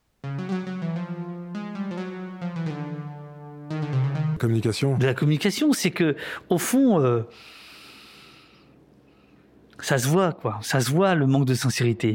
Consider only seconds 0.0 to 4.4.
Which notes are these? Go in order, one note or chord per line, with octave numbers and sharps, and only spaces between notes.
C#3
F#3
G3
F#3
F#3
E3
F3
G#3
G3
F3
F#3
F3
E3
D#3
D3
D#3
D3
C3
C#3
D#3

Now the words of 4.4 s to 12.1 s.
communication de la communication, c'est que au fond, euh, ça se voit quoi, ça se voit le manque de sincérité.